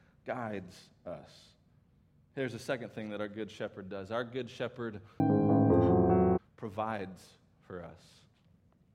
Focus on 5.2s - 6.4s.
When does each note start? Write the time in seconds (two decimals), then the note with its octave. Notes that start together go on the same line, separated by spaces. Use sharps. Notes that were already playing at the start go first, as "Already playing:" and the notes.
Already playing: A1 D#3 G5
5.29 G#2
5.49 A1
5.70 F2
5.89 F#3
6.09 F#3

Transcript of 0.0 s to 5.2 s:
guides us. Here's the second thing that our good shepherd does. Our good shepherd